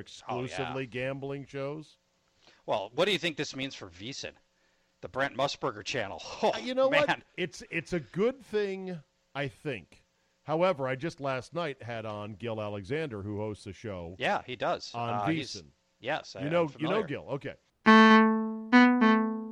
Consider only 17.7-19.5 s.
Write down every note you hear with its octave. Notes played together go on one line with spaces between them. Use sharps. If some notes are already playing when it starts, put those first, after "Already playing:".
A3
B3
A3